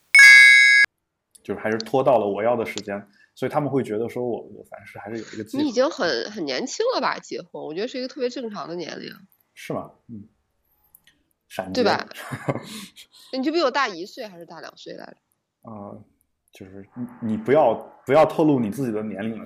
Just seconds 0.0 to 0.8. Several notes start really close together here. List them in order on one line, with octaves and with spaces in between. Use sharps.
C#7 G#6 C7